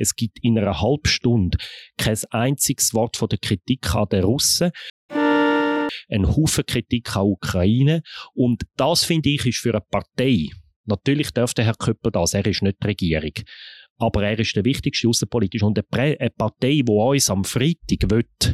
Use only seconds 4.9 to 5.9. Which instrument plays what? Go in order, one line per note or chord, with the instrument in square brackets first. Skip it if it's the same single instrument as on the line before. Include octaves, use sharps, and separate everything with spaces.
[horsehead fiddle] D4 A#4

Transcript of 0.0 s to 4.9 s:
Es gibt in einer halben Stunde kein einziges Wort von der Kritik an den Russen,